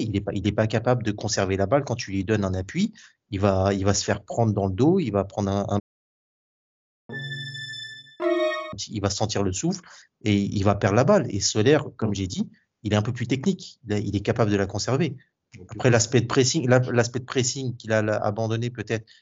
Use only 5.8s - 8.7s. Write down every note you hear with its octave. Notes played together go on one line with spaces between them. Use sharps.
A#2 C#3 A6
E4 F4 D#5 E5 C#6 A#6